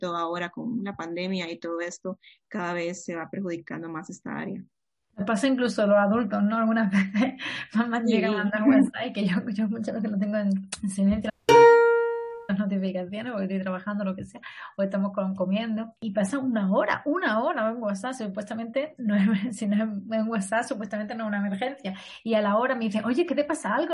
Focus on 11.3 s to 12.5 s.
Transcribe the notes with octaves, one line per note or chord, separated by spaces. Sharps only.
A#4